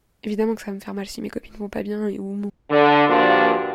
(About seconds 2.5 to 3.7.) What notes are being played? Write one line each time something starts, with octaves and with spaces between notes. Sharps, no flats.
D3
G2 A#2 F3 A#3 D4 F#4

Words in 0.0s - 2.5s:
Évidemment que ça va me faire mal si mes copines vont pas bien ou mon